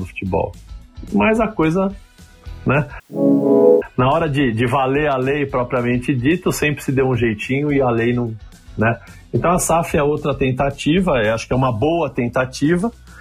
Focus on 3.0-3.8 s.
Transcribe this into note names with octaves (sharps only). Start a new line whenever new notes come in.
C#3 E3 G#3 C#4
B2 A3 D4 G#4 B4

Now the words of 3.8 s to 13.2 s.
Na hora de, de valer a lei propriamente dito, sempre se deu um jeitinho e a lei não. Né? Então a SAF é outra tentativa, acho que é uma boa tentativa,